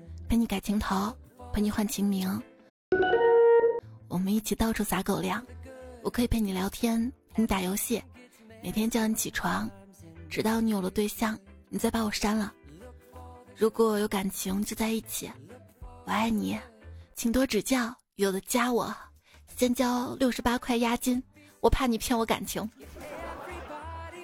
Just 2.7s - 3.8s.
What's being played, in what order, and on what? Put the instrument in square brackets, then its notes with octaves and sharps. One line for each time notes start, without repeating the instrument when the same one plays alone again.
[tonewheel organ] F#4
F#5
A#4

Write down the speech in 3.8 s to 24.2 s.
我们一起到处撒狗粮。我可以陪你聊天，陪你打游戏，每天叫你起床，直到你有了对象，你再把我删了。如果有感情就在一起，我爱你，请多指教。有的加我，先交六十八块押金，我怕你骗我感情。